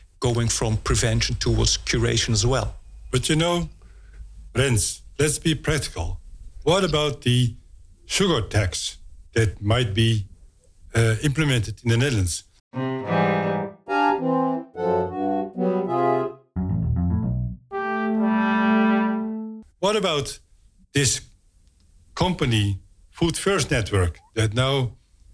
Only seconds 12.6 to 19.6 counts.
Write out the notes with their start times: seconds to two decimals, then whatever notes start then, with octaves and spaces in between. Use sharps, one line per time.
12.74 C3
13.04 G#2 E3 G3
13.89 D4 G4 F5 G#5 A#5
14.19 E3 C4
14.76 F#2 F3 A4 F#5
15.09 G2 F#4
15.56 F#3 G3 B3
15.87 C3 F4 G#4 E5
16.56 F#2
16.69 A1
16.82 D#1
16.96 F2
17.10 A2
17.23 B1
17.73 A3 G4
18.18 G3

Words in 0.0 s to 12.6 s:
going from prevention towards curation as well. But you know, Rens, let's be practical. What about the sugar tax that might be uh, implemented in the Netherlands?